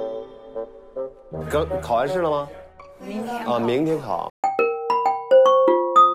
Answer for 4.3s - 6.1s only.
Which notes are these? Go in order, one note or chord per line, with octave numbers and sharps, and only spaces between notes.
G5
A#4
B5
G5
C5
C#6
F4
D#6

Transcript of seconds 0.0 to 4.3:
刚考完试了吗？明天啊，明天考。